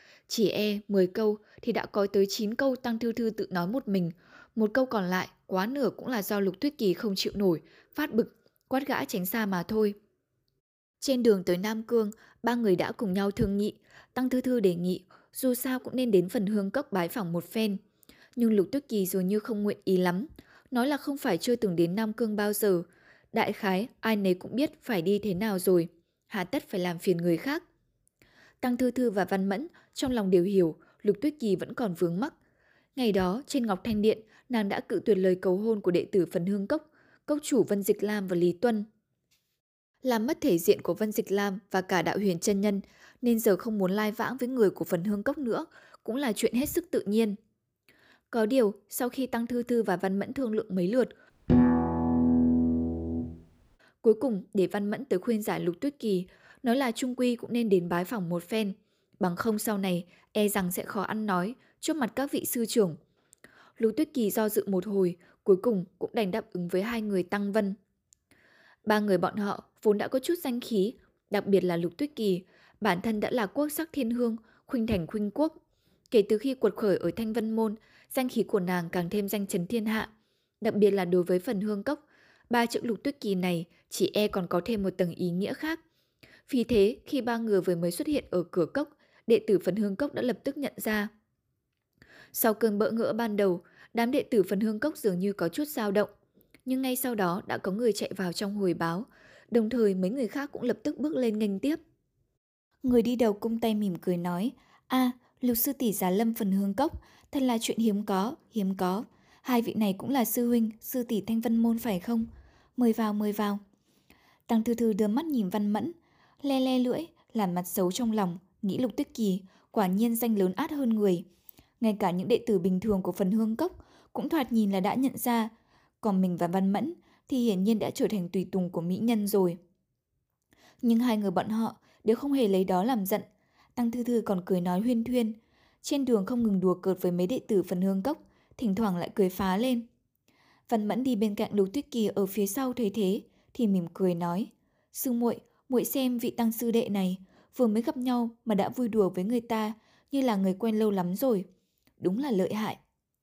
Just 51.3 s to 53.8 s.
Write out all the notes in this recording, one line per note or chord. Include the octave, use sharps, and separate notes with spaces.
E2 B2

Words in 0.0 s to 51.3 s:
chỉ e 10 câu thì đã có tới 9 câu Tăng Thư Thư tự nói một mình, một câu còn lại quá nửa cũng là do Lục Tuyết Kỳ không chịu nổi, phát bực, quát gã tránh xa mà thôi. Trên đường tới Nam Cương, ba người đã cùng nhau thương nghị, Tăng Thư Thư đề nghị dù sao cũng nên đến phần hương cốc bái phỏng một phen. Nhưng Lục Tuyết Kỳ dường như không nguyện ý lắm, nói là không phải chưa từng đến Nam Cương bao giờ. Đại khái, ai nấy cũng biết phải đi thế nào rồi, hà tất phải làm phiền người khác. Tăng Thư Thư và Văn Mẫn trong lòng đều hiểu Lục Tuyết Kỳ vẫn còn vướng mắc. Ngày đó, trên Ngọc Thanh Điện, nàng đã cự tuyệt lời cầu hôn của đệ tử phần hương cốc, cốc chủ Vân Dịch Lam và Lý Tuân làm mất thể diện của Vân Dịch Lam và cả đạo huyền chân nhân, nên giờ không muốn lai vãng với người của phần hương cốc nữa, cũng là chuyện hết sức tự nhiên. Có điều, sau khi Tăng Thư Thư và Văn Mẫn thương lượng mấy lượt,